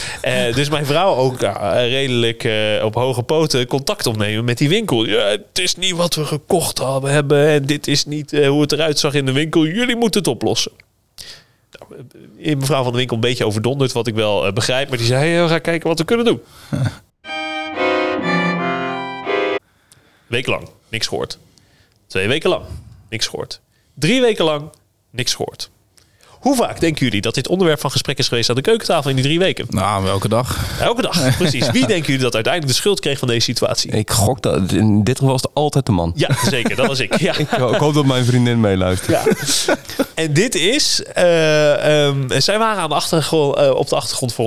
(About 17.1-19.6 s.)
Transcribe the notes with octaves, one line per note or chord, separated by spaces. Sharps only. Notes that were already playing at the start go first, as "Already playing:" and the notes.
D#4 G5
C#4 D#4 F4 F#4 B4 C5
B2 E3 F3 C#4 D5 A6
C3 F4
G5 B5
D#4 F4 G4 G#4 B4 C5